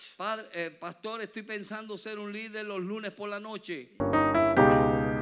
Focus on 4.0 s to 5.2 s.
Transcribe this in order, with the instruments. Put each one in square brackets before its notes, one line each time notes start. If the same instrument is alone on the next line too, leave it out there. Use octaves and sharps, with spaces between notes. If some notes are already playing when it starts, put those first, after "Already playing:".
Already playing: [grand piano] G1 G2 G3 A#3 C#4
[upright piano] D#4
E4
[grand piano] C#2 B2 G#3 D#4 [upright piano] G4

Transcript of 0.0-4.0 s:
Padre, eh, pastor, estoy pensando ser un líder los lunes por la noche.